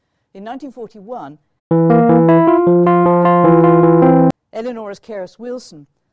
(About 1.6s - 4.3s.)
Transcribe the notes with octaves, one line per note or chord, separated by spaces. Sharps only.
E3
A#3
E3
E4
F4
F3
F4
F3
F4
E3
F4
E3
C4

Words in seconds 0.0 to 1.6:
In 1941,